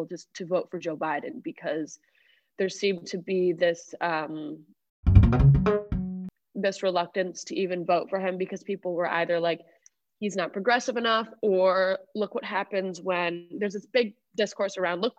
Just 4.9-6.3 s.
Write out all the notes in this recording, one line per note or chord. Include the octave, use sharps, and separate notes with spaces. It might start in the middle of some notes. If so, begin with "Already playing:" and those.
F#2
G#2
A#2
B2
C#3
F#3
G#3
F#3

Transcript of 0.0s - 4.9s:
just to vote for Joe Biden because there seemed to be this um,